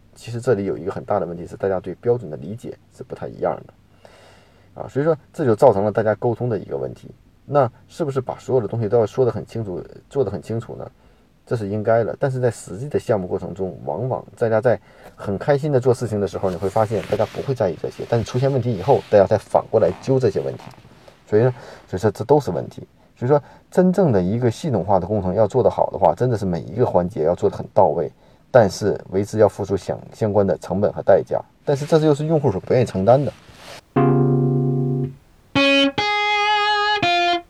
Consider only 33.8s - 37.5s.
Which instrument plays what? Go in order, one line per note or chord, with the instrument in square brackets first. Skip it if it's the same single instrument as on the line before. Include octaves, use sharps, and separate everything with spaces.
[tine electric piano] C#3 B3 F4 G4
[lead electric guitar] C#4
G#4
F4